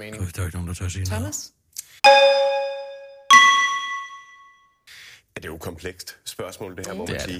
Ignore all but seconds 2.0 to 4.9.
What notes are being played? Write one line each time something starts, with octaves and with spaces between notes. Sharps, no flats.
C#5 G#5
C#6 B6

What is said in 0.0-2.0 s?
mening. Der er ikke nogen, der tør sige noget. Thomas?